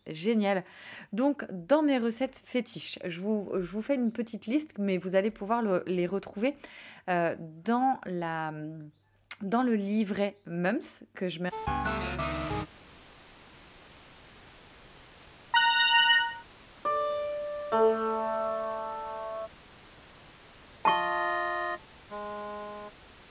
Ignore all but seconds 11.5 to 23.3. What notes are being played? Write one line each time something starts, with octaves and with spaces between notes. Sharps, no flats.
A4
C#2 G2 B3 G#5
G3 A3 E5 F#6
F#3 F4
D#3 D4 D#4 E5 D6
B1 G2 G#4
A#5 F#6
D5
A3
F4 D#5 A5 C#6
G#3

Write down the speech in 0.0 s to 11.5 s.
génial. Donc dans mes recettes fétiches, je vous, fais une petite liste, mais vous allez pouvoir les retrouver euh, dans la dans le livret MUMS que je mets